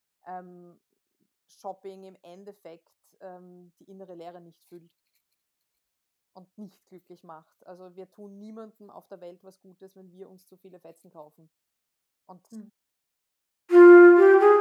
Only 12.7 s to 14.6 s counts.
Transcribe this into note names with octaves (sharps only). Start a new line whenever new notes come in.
F4
G4
G#4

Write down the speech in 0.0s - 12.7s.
ähm, Shopping im Endeffekt ähm, die innere Leere nicht füllt und nicht glücklich macht. Also wir tun niemandem auf der Welt was Gutes, wenn wir uns zu viele Fetzen kaufen. Und Mhm.